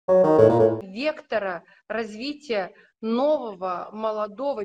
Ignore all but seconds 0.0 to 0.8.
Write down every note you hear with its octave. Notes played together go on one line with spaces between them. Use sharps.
F#3
D#3
A2
A#2
A2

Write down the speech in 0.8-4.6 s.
вектора развития нового молодого